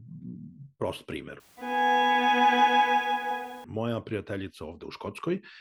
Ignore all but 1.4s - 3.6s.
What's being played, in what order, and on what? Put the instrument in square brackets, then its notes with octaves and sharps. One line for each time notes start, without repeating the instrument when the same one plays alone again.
[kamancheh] B3 G#5